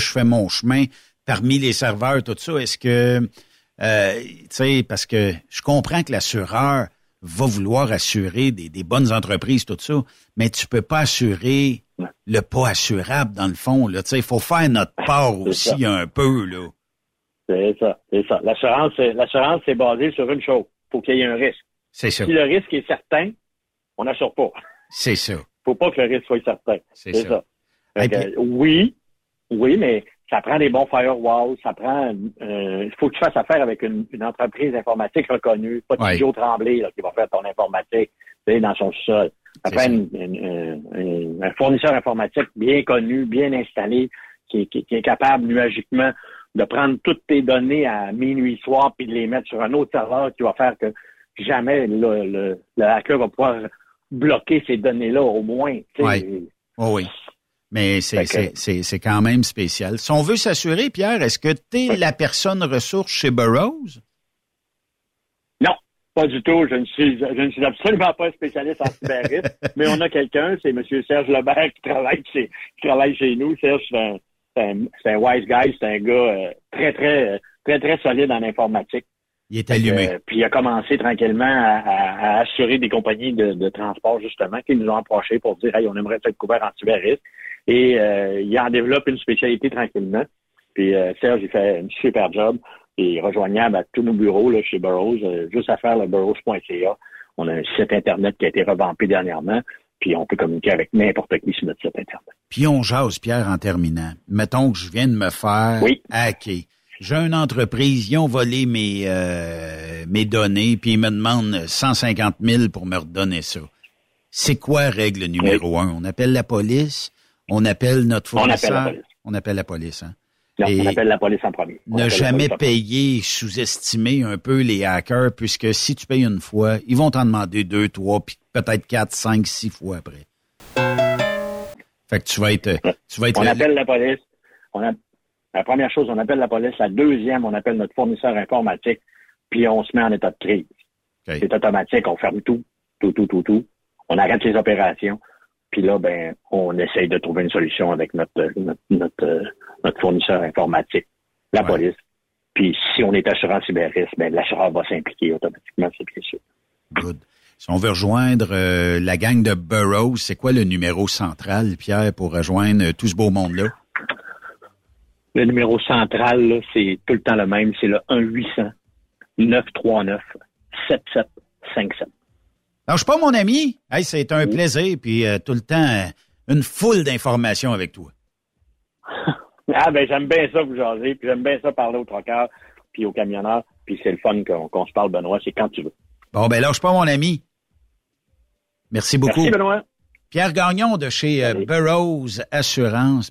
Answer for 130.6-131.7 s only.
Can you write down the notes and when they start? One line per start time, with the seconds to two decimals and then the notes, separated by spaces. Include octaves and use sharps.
130.76 B2 C5
130.98 E5
131.19 G#3 D5